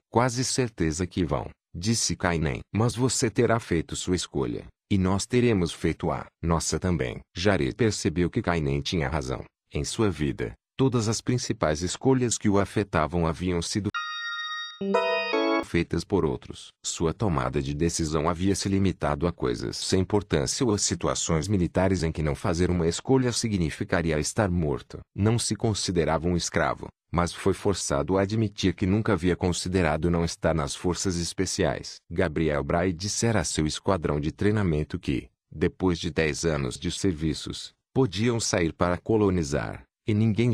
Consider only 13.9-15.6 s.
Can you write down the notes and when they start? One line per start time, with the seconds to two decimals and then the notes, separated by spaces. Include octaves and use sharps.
13.94 D#6 F6 A#6
14.81 G3
14.94 A#4 B4 E5 A#5 D#6
15.33 C#4 E4 A4 C#6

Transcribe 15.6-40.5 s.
feitas por outros. Sua tomada de decisão havia se limitado a coisas sem importância ou a situações militares em que não fazer uma escolha significaria estar morto. Não se considerava um escravo, mas foi forçado a admitir que nunca havia considerado não estar nas forças especiais. Gabriel Bray dissera a seu esquadrão de treinamento que, depois de 10 anos de serviços, podiam sair para colonizar e ninguém